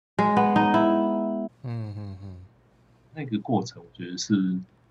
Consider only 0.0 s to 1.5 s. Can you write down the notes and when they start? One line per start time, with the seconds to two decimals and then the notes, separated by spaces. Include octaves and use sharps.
0.19 G#3
0.37 B3
0.56 D#4
0.74 E4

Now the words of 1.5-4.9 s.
嗯嗯嗯，那个过程我觉得是，